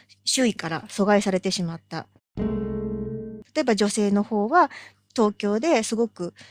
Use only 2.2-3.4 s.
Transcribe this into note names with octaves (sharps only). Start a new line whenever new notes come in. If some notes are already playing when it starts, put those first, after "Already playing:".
C2 G#3 A3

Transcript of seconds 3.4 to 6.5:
例えば女性の方は、東京ですごく